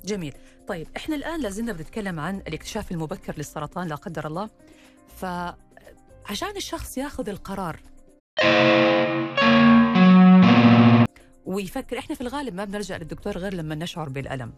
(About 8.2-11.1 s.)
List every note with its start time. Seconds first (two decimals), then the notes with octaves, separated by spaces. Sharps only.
8.39 E4 C5 D#5
9.37 A#3 C#5
9.95 F#3
10.42 A#2 A#3 B3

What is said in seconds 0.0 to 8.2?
جميل. طيب إحنا الآن لازلنا بنتكلم عن الاكتشاف المبكر للسرطان لا قدر الله. فعشان الشخص ياخذ القرار